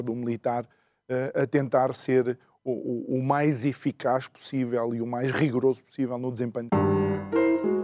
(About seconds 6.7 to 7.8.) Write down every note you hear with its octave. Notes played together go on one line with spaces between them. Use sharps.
G#1 G2 G3
E4 A#4 C5
G#3 F#4